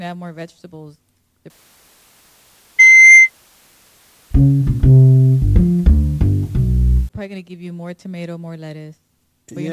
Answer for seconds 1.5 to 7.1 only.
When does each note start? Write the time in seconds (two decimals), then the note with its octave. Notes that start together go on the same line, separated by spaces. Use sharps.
2.79 C7
4.34 C#3
4.67 A#2
4.83 C3
5.42 G1
5.56 F3
5.86 D2
6.21 G1
6.55 B1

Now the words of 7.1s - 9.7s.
probably going to give you more tomato, more lettuce, but you're